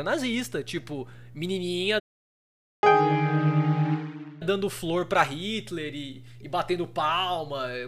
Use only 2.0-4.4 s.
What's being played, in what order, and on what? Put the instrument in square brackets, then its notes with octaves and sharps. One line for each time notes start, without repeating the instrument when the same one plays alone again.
[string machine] D3 D#3 [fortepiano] G#4 G5